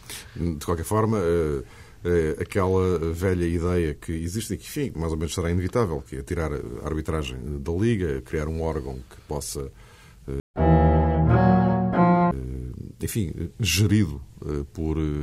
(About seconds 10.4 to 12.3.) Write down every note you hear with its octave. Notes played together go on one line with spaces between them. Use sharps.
D#2 E3
A#2 F#3
F3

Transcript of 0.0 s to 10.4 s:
De qualquer forma, uh, uh, aquela velha ideia que existe e que, enfim, mais ou menos será inevitável, que é tirar a arbitragem da Liga, criar um órgão que possa,